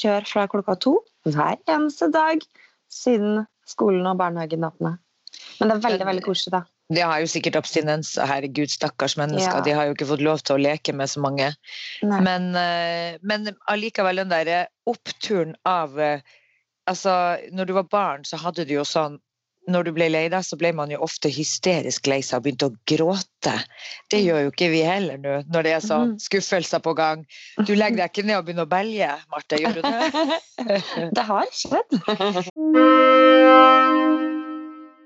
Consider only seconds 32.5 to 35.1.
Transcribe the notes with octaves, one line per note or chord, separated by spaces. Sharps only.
D#4
C4